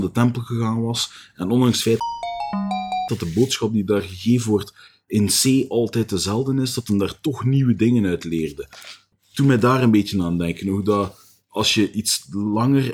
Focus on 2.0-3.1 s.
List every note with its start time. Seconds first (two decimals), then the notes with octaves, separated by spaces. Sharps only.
2.01 A#5
2.23 F5
2.40 G#5
2.53 G3
2.71 F#5
2.92 F#5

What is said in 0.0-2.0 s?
de tempel gegaan was. En ondanks het feit